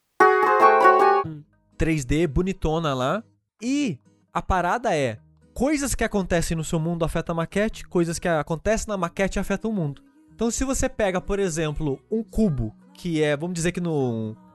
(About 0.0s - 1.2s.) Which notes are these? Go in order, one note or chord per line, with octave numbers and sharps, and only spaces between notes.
F#4 G#4
G#4 C5
A3 C5 G5 C#6
F#4 C#5 B5
G4 C#5 G#5